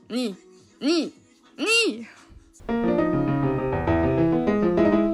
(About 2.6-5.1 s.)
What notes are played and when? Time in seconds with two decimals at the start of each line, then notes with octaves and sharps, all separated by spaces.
2.69 A#3
2.83 F3 D4
2.98 F3 D#4
3.13 C#3
3.28 C#3
3.43 C3
3.58 C3
3.72 E2
3.87 E2 E4
4.03 C3
4.18 E3
4.32 B3
4.47 G#3
4.62 F3
4.77 G#3 E4
4.85 D#4
4.92 G#3 E4